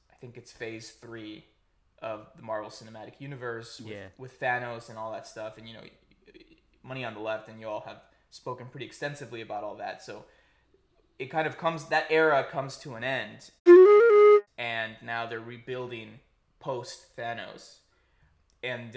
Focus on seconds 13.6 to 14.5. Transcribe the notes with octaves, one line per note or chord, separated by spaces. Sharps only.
F4
F#4
G#4
A#4
G#4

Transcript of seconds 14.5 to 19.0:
and now they're rebuilding post Thanos and